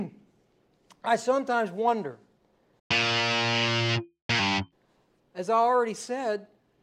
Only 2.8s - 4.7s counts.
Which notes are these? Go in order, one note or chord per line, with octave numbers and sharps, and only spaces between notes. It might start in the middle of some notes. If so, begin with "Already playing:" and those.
A#2
A#2
G2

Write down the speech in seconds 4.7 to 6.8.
as I already said,